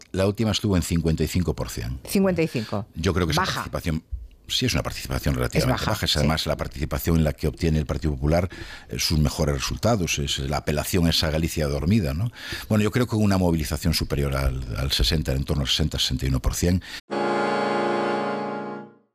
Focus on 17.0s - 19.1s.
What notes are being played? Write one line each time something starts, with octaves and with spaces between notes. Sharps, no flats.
A#2 D3 G#3 C#4 F4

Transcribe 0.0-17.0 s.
La, la, última estuvo en 55%. 55. Yo creo que esa Baja. participación sí es una participación relativamente Es baja, baja. Es sí. además la participación en la que obtiene el Partido Popular eh, sus mejores resultados. Es la apelación a esa Galicia dormida. ¿no? Bueno, yo creo que una movilización superior al, al 60, en torno al 60-61%,